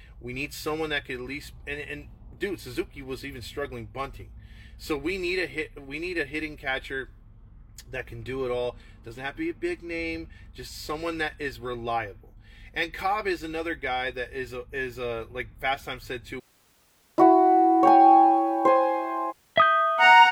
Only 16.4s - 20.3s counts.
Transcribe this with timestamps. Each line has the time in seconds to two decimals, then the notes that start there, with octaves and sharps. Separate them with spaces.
17.18 E4 F#4 F#5
17.83 C#5 G5 G#5
18.65 C5 G#5
19.57 E5 D#6 G6
19.99 F#5 A#5